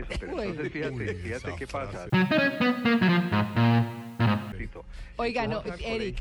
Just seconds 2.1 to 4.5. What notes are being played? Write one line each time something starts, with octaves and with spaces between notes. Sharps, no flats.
F#3
D#4
C#4
B3
A#3
F#3
F3
G#2
A#2
A#2
G#2